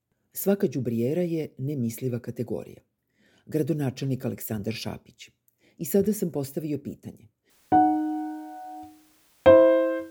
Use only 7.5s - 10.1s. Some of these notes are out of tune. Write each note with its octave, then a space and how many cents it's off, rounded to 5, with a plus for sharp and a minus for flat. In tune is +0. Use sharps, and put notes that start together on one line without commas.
D#4 -15 F#5 +0
E4 -20 C5 +0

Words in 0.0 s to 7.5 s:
Svaka đubrijera je nemisliva kategorija. Gradonačelnik Aleksandar Šapić. I sada sam postavio pitanje–